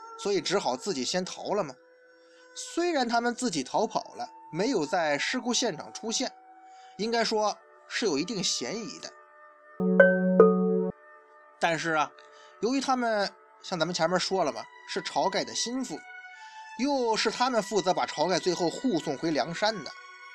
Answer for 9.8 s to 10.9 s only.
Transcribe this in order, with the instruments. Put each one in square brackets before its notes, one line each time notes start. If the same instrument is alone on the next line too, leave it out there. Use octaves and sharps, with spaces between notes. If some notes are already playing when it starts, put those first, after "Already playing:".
Already playing: [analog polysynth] F#3 [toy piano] A4
[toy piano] C#5
A4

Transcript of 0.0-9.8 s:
所以只好自己先逃了嘛。虽然他们自己逃跑了，没有在事故现场出现，应该说是有一定嫌疑的。